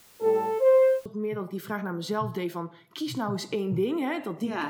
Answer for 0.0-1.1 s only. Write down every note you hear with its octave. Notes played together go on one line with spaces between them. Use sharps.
A2 G3 A4
C5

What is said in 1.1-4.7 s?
ook meer dat ik die vraag naar mezelf deed van, kies nou eens één ding. Hè? Dat, die, Ja.